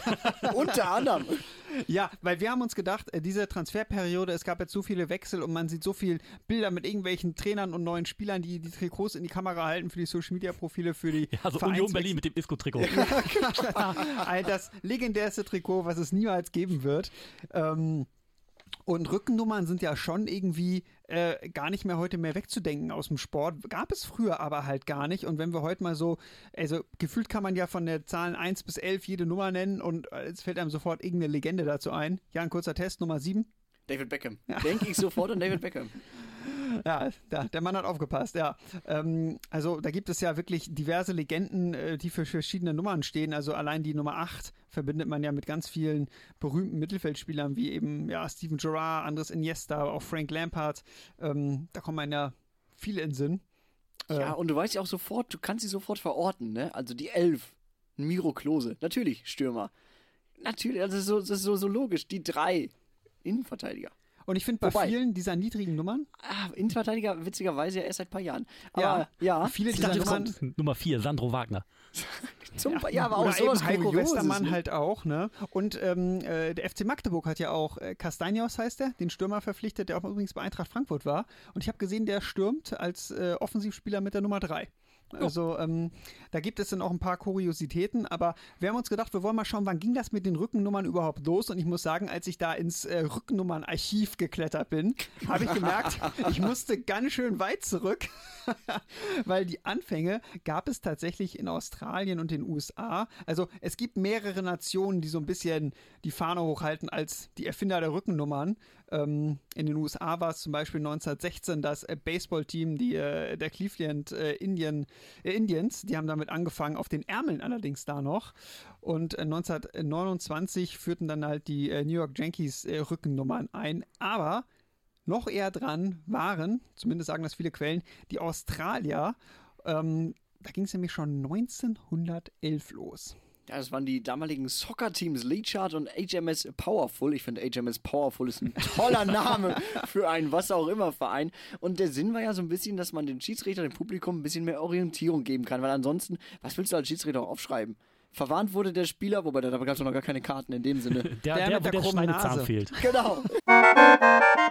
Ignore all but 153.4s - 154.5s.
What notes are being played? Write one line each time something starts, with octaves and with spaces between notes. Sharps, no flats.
A#3 F#4 F#5
F#4 A#4 E5 F#5 A5
B3 C#4 D4 C5 G#5 C#6
A#3 C5 D#5 G#5
A#4 C#5 D5 G5 A5
D#4 D#5 F5 A#5 C6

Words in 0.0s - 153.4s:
unter anderem. Ja, weil wir haben uns gedacht, äh, diese Transferperiode, es gab jetzt so viele Wechsel und man sieht so viel Bilder mit irgendwelchen Trainern und neuen Spielern, die die Trikots in die Kamera halten für die Social Media Profile, für die Also Vereinswechsel. Union Berlin mit dem Isco-Trikot. All das legendärste Trikot, was es niemals geben wird. Ähm, und Rückennummern sind ja schon irgendwie äh, gar nicht mehr heute mehr wegzudenken aus dem Sport. Gab es früher aber halt gar nicht. Und wenn wir heute mal so, also gefühlt kann man ja von der Zahlen 1 bis 11 jede Nummer nennen und äh, es fällt einem sofort irgendeine Legende dazu ein. Ja, ein kurzer Test, Nummer 7. David Beckham. Denke ich sofort an David Beckham. Ja, da, der Mann hat aufgepasst, ja. Ähm, also da gibt es ja wirklich diverse Legenden, äh, die für verschiedene Nummern stehen. Also allein die Nummer 8 verbindet man ja mit ganz vielen berühmten Mittelfeldspielern, wie eben ja, Steven Gerrard, Andres Iniesta, auch Frank Lampard. Ähm, da kommen einem ja viele in Sinn. Ja, und du weißt ja auch sofort, du kannst sie sofort verorten, ne? Also die 11, Miro Klose, natürlich Stürmer. Natürlich, also so, das ist so, so logisch. Die 3, Innenverteidiger. Und ich finde bei Wobei- vielen dieser niedrigen Nummern, Ah, Innenverteidiger, witzigerweise ja erst seit ein paar Jahren. Aber ja, viele Ich dieser dachte, Nummern. Nummer 4, Sandro Wagner. zum, ja, aber auch Oder sowas eben Heiko Westermann ne? halt auch, ne? Und ähm, äh, der FC Magdeburg hat ja auch äh, Castanios heißt der, den Stürmer verpflichtet, der auch übrigens bei Eintracht Frankfurt war. Und ich habe gesehen, der stürmt als äh, Offensivspieler mit der Nummer 3. Also ähm, da gibt es dann auch ein paar Kuriositäten, aber wir haben uns gedacht, wir wollen mal schauen, wann ging das mit den Rückennummern überhaupt los? Und ich muss sagen, als ich da ins äh, Rückennummern-Archiv geklettert bin, habe ich gemerkt, ich musste ganz schön weit zurück, weil die Anfänge gab es tatsächlich in Australien und den USA. Also es gibt mehrere Nationen, die so ein bisschen die Fahne hochhalten als die Erfinder der Rückennummern. Ähm, in den USA war es zum Beispiel 1916 das äh, Baseballteam die, äh, der Cleveland äh, Indian, äh, Indians. Die haben damit angefangen, auf den Ärmeln allerdings da noch. Und äh, 1929 führten dann halt die äh, New York Yankees äh, Rückennummern ein. Aber noch eher dran waren, zumindest sagen das viele Quellen, die Australier. Ähm, da ging es nämlich schon 1911 los. Ja, das waren die damaligen Soccer-Teams Leachart und HMS Powerful. Ich finde HMS Powerful ist ein toller Name für einen was auch immer Verein. Und der Sinn war ja so ein bisschen, dass man den Schiedsrichter, dem Publikum ein bisschen mehr Orientierung geben kann, weil ansonsten, was willst du als Schiedsrichter auch aufschreiben? Verwarnt wurde der Spieler, wobei da gab es noch gar keine Karten in dem Sinne. Der, Der der, mit der der krummen Nase. fehlt. Genau,